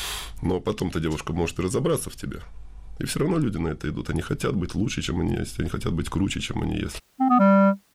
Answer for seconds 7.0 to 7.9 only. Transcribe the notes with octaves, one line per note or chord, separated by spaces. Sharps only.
C4
B3
G3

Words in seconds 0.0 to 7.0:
Но потом-то девушка может и разобраться в тебе. И все равно люди на это идут. Они хотят быть лучше, чем они есть. Они хотят быть круче, чем они есть.